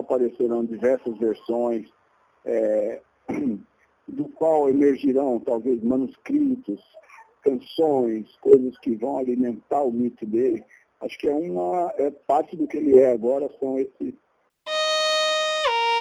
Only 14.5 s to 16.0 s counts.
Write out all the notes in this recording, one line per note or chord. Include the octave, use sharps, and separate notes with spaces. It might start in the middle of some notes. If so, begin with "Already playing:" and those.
D#5
A#4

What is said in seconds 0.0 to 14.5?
aparecerão diversas versões, é, do qual emergirão talvez manuscritos, canções, coisas que vão alimentar o mito dele. Acho que é uma é parte do que ele é agora são esses